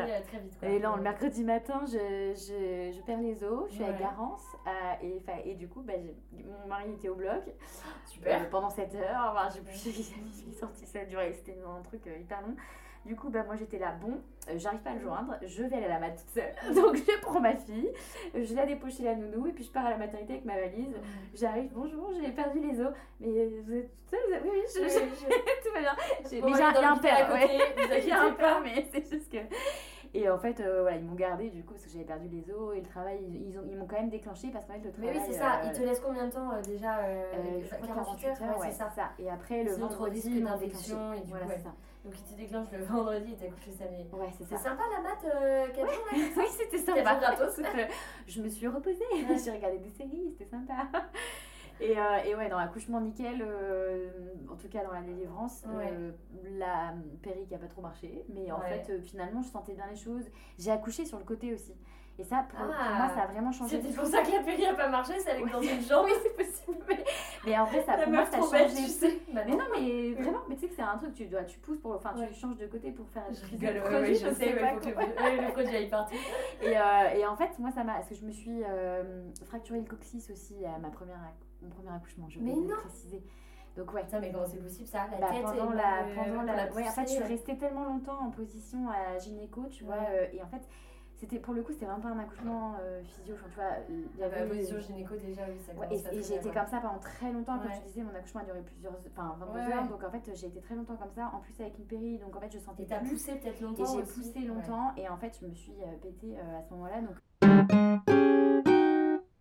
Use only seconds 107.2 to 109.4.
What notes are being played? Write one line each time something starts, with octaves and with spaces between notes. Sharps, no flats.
D3 D#3 G3 G#3
G#3 D#5
C#4 G4 G#4
D#4 F#4 G5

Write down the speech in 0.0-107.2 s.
euh, très vite. Quoi. Et là, le mercredi matin, je, je, je perds les os, je suis à. Garance, euh, et, et du coup, bah, mon mari était au bloc Super. euh, pendant 7 heures. Enfin, j'ai sorti ça, duré, c'était un truc euh, hyper long. Du coup, bah, moi j'étais là, bon, euh, j'arrive pas à le joindre, je vais aller à la mat toute seule. Donc je prends ma fille, je la dépose chez la nounou, et puis je pars à la maternité avec ma valise. J'arrive, bonjour, j'ai perdu les os. Mais vous êtes toute seule Oui, oui, je, Oui, je- je- tout va bien. J'ai- Bon, mais j'ai un, un père, côté, ouais. a un père, mais c'est juste que. Et en fait, euh, voilà, ils m'ont gardé du coup parce que j'avais perdu les os et le travail, ils, ils ont, ils m'ont quand même déclenché parce qu'en fait, le Mais travail. oui, c'est ça. euh, Il te laisse combien de temps euh, déjà euh, euh, je crois 48 heures, ouais, ouais, c'est ça. Et après, le Sinon, vendredi, ils m'ont déclenché. et du Voilà, coup, c'est ça. Donc il te déclenche le vendredi et t'as couché samedi. Ouais, c'est C'est ça. sympa la mat, 4 jours là oui, c'était sympa. gratos. Je me suis reposée, j'ai regardé des séries, c'était sympa. Et, euh, et ouais, dans l'accouchement nickel, euh, en tout cas dans la délivrance, euh, la péri qui a pas trop marché. Mais en Ouais. fait, finalement, je sentais bien les choses. J'ai accouché sur le côté aussi. Et ça, pour, pour Ah. moi, ça a vraiment changé. C'était pour ça que la péri a pas marché, c'est avec Ouais. dans une jambe. Oui, c'est possible. Mais, mais en vrai, ça, La pour moi, ça a changé. tu sais. Bah Mais non, mais vraiment, mais tu sais que c'est un truc, tu dois, tu pousses pour, enfin, Ouais. tu changes de côté pour faire Je rigole, ouais, produit, je je sais, mais pas faut que le, le produit aille partout. Et, euh, et en fait, moi, ça m'a. Parce que je me suis euh, fracturé le coccyx aussi à ma première, mon premier accouchement, je Mais vais le non. préciser. Donc, ouais. Putain, mais comment c'est possible ça La Bah, tête pendant la, pendant pour la, ouais, en fait, je suis restée tellement longtemps en position à gynéco, tu vois, Ouais. euh, et en fait, c'était pour le coup, c'était vraiment pas un accouchement euh, physio, enfin, tu vois, il y Ah bah, avait position gynéco déjà, oui, ça Ouais, et, et j'ai été bien, comme ça pendant très longtemps. Comme Ouais. tu disais, mon accouchement a duré plusieurs, enfin 22 Ouais, heures. Donc en fait, j'ai été très longtemps comme ça. En plus avec une péri, donc en fait, je sentais Et t'as poussé peut-être Et longtemps j'ai aussi. poussé longtemps et en fait je me suis euh, pétée euh, à ce moment-là donc